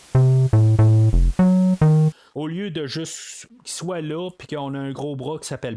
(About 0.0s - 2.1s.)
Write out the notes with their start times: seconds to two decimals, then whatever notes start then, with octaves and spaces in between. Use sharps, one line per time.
0.15 C3
0.53 A2
0.79 A2
1.13 F1
1.39 F#3
1.81 D#3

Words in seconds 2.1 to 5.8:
au lieu de juste qu'il soit là puis qu'on a un gros bras qui s'appelle